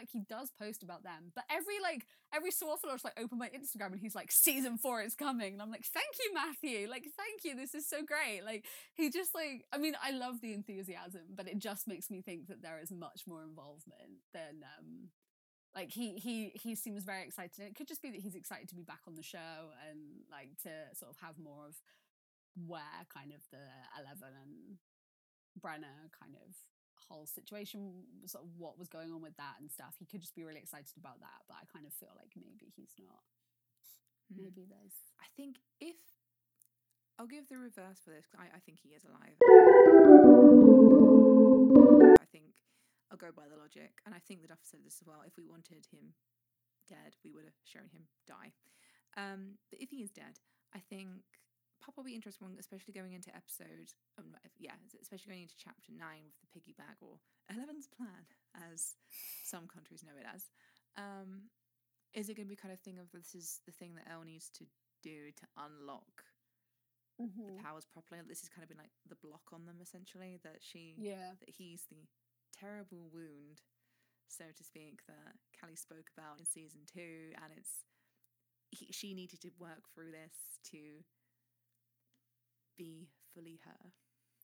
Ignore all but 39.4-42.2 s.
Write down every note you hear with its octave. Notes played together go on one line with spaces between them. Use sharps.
B4
F#4 A4
G4 B4
E4 G4
D4 F#4
B3 D4
B3
A3 C4
D4
A3 C4
C4
B3 D4
F#4 A4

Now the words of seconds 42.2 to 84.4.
I think I'll go by the logic, and I think the I've said this as well. If we wanted him dead, we would have shown him die. Um, but if he is dead, I think Papa will be interesting, especially going into episode, um, yeah, especially going into chapter nine with the piggy bag or Eleven's plan, as some countries know it as. Um, is it going to be kind of thing of this is the thing that El needs to do to unlock Mhm. the powers properly? This has kind of been like the block on them essentially that she Yeah. that he's the terrible wound, so to speak, that Kali spoke about in season two, and it's he, she needed to work through this to be fully her.